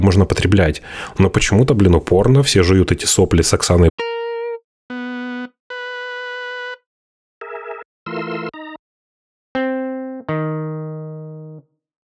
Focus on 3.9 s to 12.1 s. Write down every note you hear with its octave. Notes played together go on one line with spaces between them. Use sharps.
A#4
B3
B4
G#4 A#4 E5
E3 A3 F4 A#4 C6 E6
D#4 A#5
C4
D#3